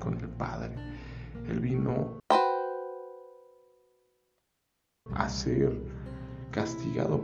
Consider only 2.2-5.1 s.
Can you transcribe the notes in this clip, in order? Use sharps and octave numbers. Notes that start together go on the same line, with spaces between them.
F#4 B4 C5 G5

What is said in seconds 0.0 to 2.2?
con el Padre. Él vino